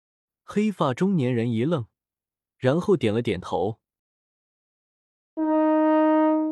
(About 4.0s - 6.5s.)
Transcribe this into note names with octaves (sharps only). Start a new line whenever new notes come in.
D#4